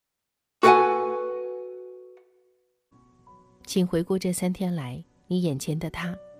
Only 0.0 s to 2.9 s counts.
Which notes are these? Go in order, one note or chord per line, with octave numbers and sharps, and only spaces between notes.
F#4 A4 B4 F5 F#5 G#5